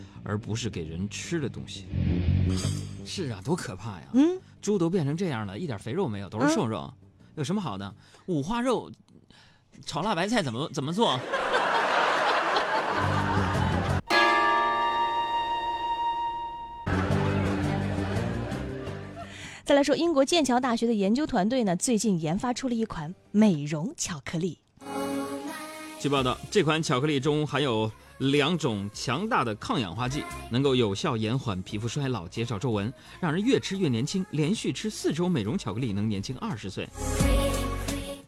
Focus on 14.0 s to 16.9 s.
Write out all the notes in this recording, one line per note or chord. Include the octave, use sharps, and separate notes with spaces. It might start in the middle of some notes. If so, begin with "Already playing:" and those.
A#2 E4 F4 G#4 D5 A#5